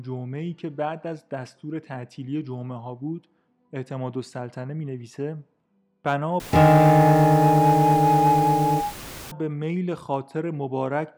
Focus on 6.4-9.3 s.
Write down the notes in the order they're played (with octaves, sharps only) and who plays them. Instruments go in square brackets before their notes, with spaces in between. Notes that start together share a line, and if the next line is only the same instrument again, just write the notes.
[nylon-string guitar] D3 D#3 [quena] G#5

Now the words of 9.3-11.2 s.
به میل خاطر مبارک